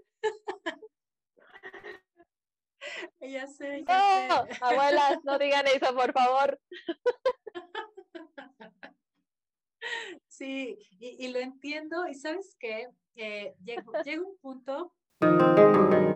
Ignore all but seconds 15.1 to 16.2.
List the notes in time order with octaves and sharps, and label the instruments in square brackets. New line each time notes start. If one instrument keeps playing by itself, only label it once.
[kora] D#3 [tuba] F3
[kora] C4
G#3
[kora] G2 [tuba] F#3
[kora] D#3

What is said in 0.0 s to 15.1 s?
ya sé, ya no, abuelas, no digan eso, por favor. Sí, y, lo entiendo, y sabes qué, eh, llega un punto